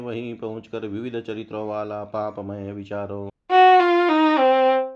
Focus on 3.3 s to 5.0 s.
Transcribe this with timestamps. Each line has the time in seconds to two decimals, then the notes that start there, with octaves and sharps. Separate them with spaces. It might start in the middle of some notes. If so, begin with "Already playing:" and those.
3.51 F#4
3.80 F4
4.08 D#4
4.38 C4